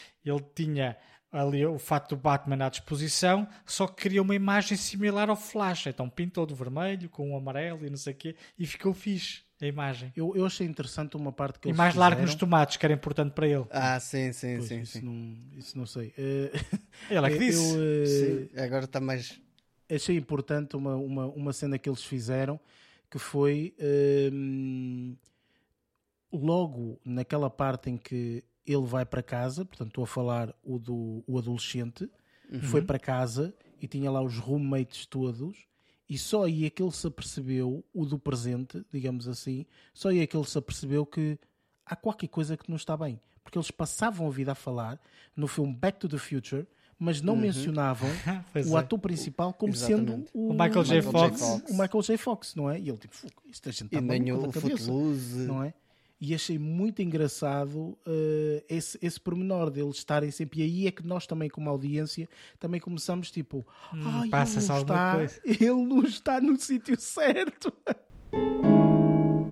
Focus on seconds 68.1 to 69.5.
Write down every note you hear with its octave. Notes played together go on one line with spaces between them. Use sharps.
C4 G#4 A4
D#3 G#3 A3 C#4 D#4 E4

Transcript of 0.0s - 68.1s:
ele tinha ali o fato do Batman à disposição, só que queria uma imagem similar ao Flash. Então pintou de vermelho com o amarelo e não sei o quê, e ficou fixe a imagem. Eu, eu achei interessante uma parte que E eles mais largo nos tomates, que era importante para ele. Ah, sim, sim, Pois, sim. isso, sim. Não, isso não sei. Ele é que disse. Eu, Sim, Agora está mais. achei importante uma, uma, uma cena que eles fizeram que foi hum, logo naquela parte em que ele vai para casa, portanto estou a falar o do o adolescente, foi para casa e tinha lá os roommates todos e só aí é que ele se apercebeu, o do presente, digamos assim, só aí é que ele se apercebeu que há qualquer coisa que não está bem. Porque eles passavam a vida a falar no filme Back to the Future, mas não mencionavam Pois o é. ator principal como Exatamente. sendo o, O Michael J. Fox. O Michael J. Fox, não é? E ele tipo, "Fuck, isto a gente E está nem o da cabeça", Footloose. não é? E achei muito engraçado eh, esse, esse pormenor deles estarem sempre. E aí é que nós também, como audiência, também começamos tipo, ai, ele, não está, coisa." ele não está no sítio certo.